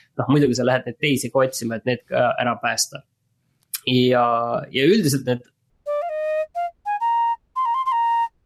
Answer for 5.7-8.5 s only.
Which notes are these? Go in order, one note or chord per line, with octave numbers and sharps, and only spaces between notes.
D5
F5
D#5
F5
G#5
A#5
C6
A#5
C6
C6
A#5